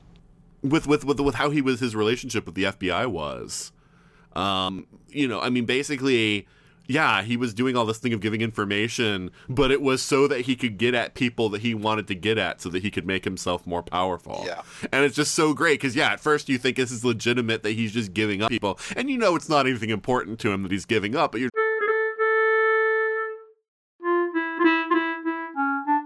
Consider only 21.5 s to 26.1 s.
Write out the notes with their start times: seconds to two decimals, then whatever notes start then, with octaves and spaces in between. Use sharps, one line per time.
21.57 A4
21.81 G#4
21.88 A4
22.19 A4
24.02 F4
24.34 E4
24.59 F4
24.64 E4
24.91 F4
24.94 E4
25.25 E4
25.56 C#4
25.87 D4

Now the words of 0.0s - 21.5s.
with with with with how he was his relationship with the FBI was. Um, you know, I mean, basically, yeah, he was doing all this thing of giving information, but it was so that he could get at people that he wanted to get at so that he could make himself more powerful. Yeah. And it's just so great because, yeah, at first you think this is legitimate that he's just giving up people. And you know it's not anything important to him that he's giving up, but you're